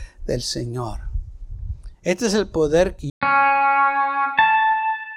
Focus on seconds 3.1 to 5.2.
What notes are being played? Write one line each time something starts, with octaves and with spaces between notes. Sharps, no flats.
C#4
A5